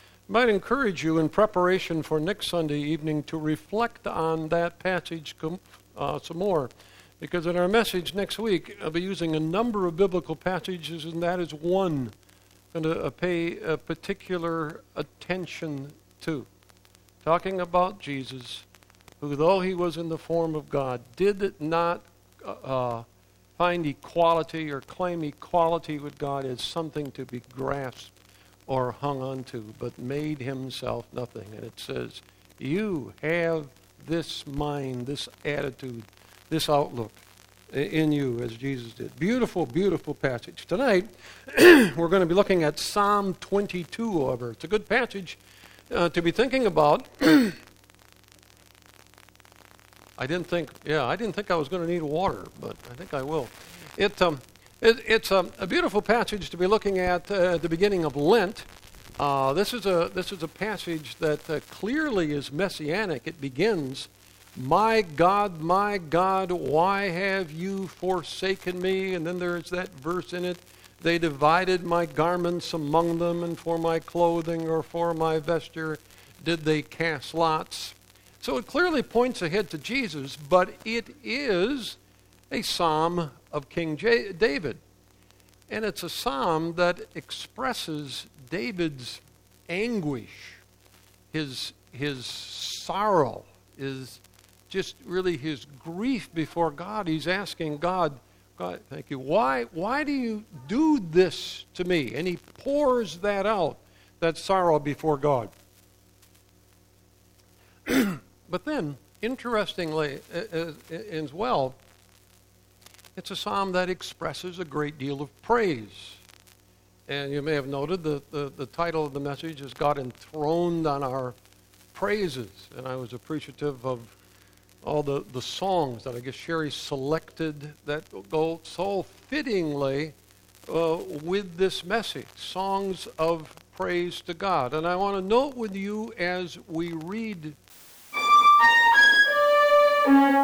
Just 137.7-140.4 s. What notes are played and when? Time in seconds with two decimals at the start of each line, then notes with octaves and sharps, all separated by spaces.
138.16 D6
138.62 A#5
138.95 G#6
139.29 D5
140.09 C#4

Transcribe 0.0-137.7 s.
might encourage you in preparation for next Sunday evening to reflect on that passage uh, some more because in our message next week, I'll be using a number of biblical passages, and that is one going to uh, pay a particular attention to. Talking about Jesus, who, though he was in the form of God, did not uh, uh, find equality or claim equality with God as something to be grasped or hung onto, but made himself nothing. And it says, You have this mind, this attitude this outlook in you as Jesus did. Beautiful, beautiful passage. Tonight, we're going to be looking at Psalm 22, however. It's a good passage uh, to be thinking about. I didn't think, yeah, I didn't think I was going to need water, but I think I will. It, um, it it's a, a, beautiful passage to be looking at uh, at the beginning of Lent. Uh, this, is a, this is a passage that uh, clearly is messianic. It begins my God, my God, why have you forsaken me? And then there's that verse in it They divided my garments among them, and for my clothing or for my vesture did they cast lots. So it clearly points ahead to Jesus, but it is a psalm of King J- David. And it's a psalm that expresses David's anguish, his, his sorrow, his just really his grief before God. He's asking God, God, thank you. Why, why do you do this to me? And he pours that out, that sorrow before God. but then, interestingly as well, it's a psalm that expresses a great deal of praise. And you may have noted the, the, the title of the message is God enthroned on our praises. And I was appreciative of all the, the songs that I guess Sherry selected that go so fittingly uh, with this message songs of praise to God. And I want to note with you as we read